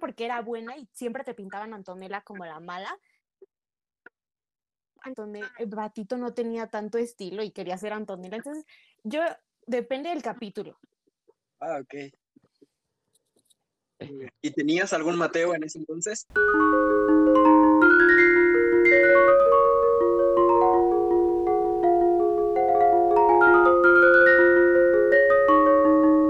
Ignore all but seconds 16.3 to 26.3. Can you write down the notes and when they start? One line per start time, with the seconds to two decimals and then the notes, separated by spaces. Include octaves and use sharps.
16.36 G#4 F#6
16.48 D#6
16.54 D#4
16.60 C#6
16.73 C5
16.90 G#4
17.08 D#4
17.27 C5
17.35 C6
17.45 D#4 A#5
17.63 D#4
17.81 F4 F6
17.90 F#6
18.00 F4 G#6
18.09 A#6
18.18 F4 C7
18.36 F4
18.54 A#4
18.72 F4
18.85 C7
18.91 C#5 A#6
19.03 F#6
19.09 C#5
19.15 C#6
19.28 C#5 D#6
19.40 D#6
19.46 A#4
19.52 C#6
19.64 A#4
19.83 A#4
20.01 F4
20.19 C#5
20.37 F4 C6
20.49 A#5
20.55 A#4
20.61 F#5
20.74 F4
20.92 G#4
21.11 F4
21.28 F4
21.47 G#4 F#5
21.64 F4
21.83 F4 F5
22.01 F4
22.20 G#4
22.38 G#4
22.56 C5 F#5
22.68 F5
22.75 G#4
22.81 F5
22.93 F4
23.11 G#4
23.16 A#5
23.29 F4 G#5
23.41 F6
23.47 F4
23.54 D#6
23.65 C5 D#6
23.84 F4 F6
23.95 F6
24.02 C5 F#6
24.14 F#6
24.21 C5
24.26 A#6
24.39 F4
24.56 F4
24.75 C5
24.94 G#4
25.12 C#5 A#6
25.30 C#5 D#6
25.48 D#4 C#6
25.66 C#5
25.85 D#4
26.03 D#4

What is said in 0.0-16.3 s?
porque era buena y siempre te pintaban a Antonella como la mala. Antone- eh, Patito no tenía tanto estilo y quería ser Antonella. Entonces, yo, depende del capítulo. Ah, ok. ¿Y tenías algún Mateo en ese entonces